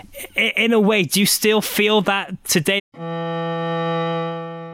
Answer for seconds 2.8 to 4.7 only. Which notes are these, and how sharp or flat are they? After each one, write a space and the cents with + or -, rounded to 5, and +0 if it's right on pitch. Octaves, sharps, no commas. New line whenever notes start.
E3 +15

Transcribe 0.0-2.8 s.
in a way, do you still feel that today?